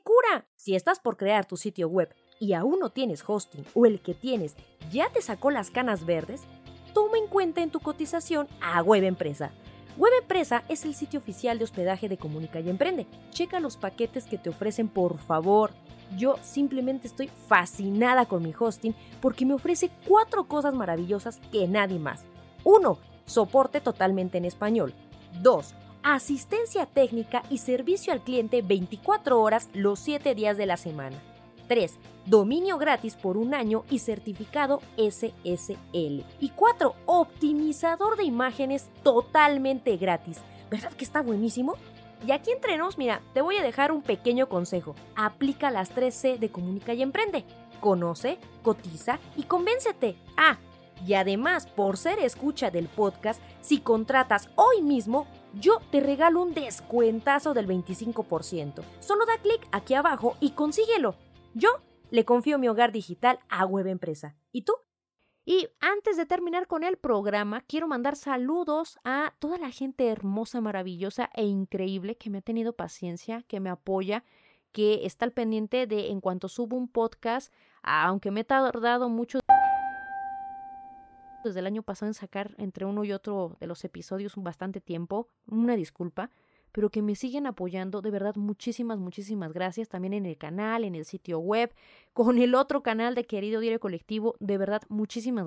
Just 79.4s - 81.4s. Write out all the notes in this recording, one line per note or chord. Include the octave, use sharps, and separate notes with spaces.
G5